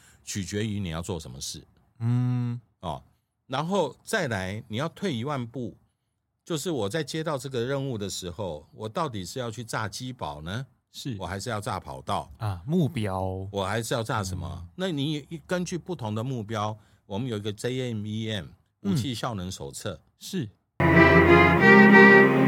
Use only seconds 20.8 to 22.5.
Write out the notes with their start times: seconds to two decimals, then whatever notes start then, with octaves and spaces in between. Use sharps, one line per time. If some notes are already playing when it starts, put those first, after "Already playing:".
Already playing: F2 C#3 E3
20.95 E4 G4
21.28 F4 G#4
21.60 C#3 F3 G#3 C4 G4 A#4
21.93 G4 A#4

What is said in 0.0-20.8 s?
取决于你要做什么事。嗯，哦，然后再来，你要退一万步，就是我在接到这个任务的时候，我到底是要去炸机堡呢？是我还是要炸跑道啊？目标我还是要炸什么？那你根据不同的目标。我们有一个 JMEM 武器效能手册，嗯、是。